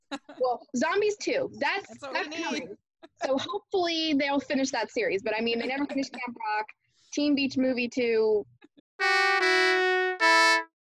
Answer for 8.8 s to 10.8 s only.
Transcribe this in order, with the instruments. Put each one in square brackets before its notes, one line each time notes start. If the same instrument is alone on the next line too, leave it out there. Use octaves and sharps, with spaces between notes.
[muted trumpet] F#4 [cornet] G4
[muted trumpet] E4 [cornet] F#4
[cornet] E4 [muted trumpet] A4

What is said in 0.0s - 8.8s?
well, Zombies too. That's That's what that's, we need. So hopefully they'll finish that series. But I mean, they never finished Camp Rock. Teen Beach Movie two.